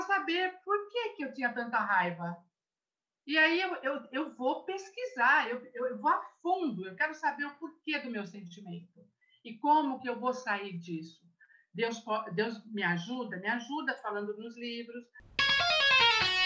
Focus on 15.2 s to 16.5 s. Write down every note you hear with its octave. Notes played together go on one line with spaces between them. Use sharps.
C#5
C#5
F5
D#5
C#5
C5
A#4
A4
F#4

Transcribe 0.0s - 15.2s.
saber por que, que eu tinha tanta raiva. E aí eu, eu, eu vou pesquisar, eu, eu, eu vou a fundo, eu quero saber o porquê do meu sentimento e como que eu vou sair disso. Deus, Deus me ajuda? Me ajuda falando nos livros,